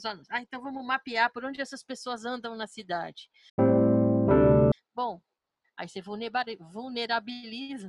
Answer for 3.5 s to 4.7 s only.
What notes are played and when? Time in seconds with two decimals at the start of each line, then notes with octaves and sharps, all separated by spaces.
3.58 A2 G3 C4
4.27 D2 C3 G3 D4 A4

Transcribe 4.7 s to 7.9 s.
Bom, aí você vulnerabiliza